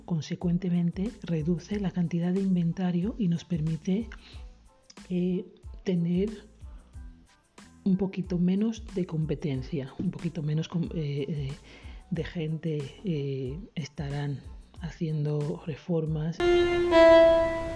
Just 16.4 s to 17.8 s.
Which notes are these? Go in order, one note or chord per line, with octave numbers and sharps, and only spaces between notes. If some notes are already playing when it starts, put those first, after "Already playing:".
Already playing: F4
E4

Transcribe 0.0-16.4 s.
consecuentemente, reduce la cantidad de inventario y nos permite eh, tener un poquito menos de competencia, un poquito menos eh, eh, de gente eh, estarán haciendo reformas,